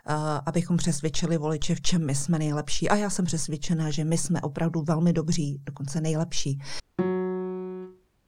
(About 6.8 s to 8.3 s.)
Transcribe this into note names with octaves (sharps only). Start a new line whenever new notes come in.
F#3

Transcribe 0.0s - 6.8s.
abychom přesvědčili voliče, v čem my jsme nejlepší. A já jsem přesvědčená, že my jsme opravdu velmi dobří, dokonce nejlepší.